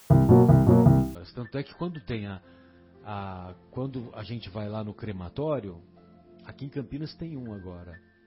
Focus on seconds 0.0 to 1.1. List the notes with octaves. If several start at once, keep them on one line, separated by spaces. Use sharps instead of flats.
C2
B2 F#3 A#3
C2
B2 F#3 A#3
C2